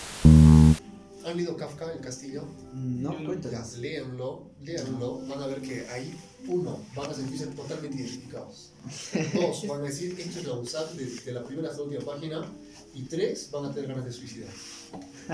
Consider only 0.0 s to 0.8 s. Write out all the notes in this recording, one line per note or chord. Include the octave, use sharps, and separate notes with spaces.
D#2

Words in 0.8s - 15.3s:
¿Han leído Kafka, El Castillo? no, cuéntanos. léanlo, léanlo, van a ver que ahí, uno, van a sentirse totalmente identificados. Dos, van a decir, esto es la USAC de, de la primera hasta la última página. Y tres, van a tener ganas de suicidar.